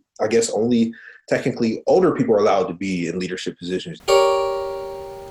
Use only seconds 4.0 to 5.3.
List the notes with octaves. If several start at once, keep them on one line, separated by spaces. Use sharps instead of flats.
G4 A#4 C#5 D5 A#5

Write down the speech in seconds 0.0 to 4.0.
I guess only technically older people are allowed to be in leadership positions.